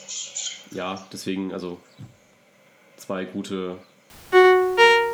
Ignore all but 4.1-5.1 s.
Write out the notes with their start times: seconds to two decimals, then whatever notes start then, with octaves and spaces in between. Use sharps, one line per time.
4.33 F#4
4.78 A#4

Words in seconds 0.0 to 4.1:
Ja, deswegen, also zwei gute